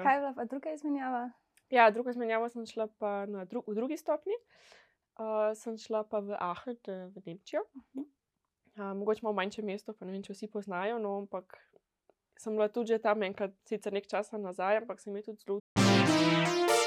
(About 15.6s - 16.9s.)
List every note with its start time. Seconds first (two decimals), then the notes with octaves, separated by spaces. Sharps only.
15.76 A2 C3 G3 C4 F4 G4
16.05 E3 D#4 E4
16.45 F4
16.68 A4 A#4 D5 F5